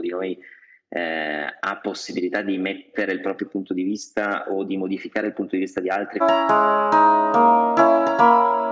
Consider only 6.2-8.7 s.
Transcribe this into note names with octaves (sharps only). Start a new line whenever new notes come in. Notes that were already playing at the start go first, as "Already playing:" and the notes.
Already playing: C#4 E4
A#5
G#3
D#4
A#3
C#4 E4
A#5
A#3 B5